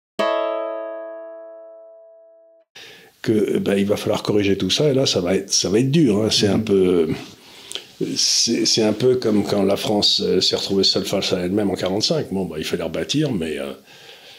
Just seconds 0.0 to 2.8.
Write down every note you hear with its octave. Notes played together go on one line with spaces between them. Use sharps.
E4 A4 C#5 D#5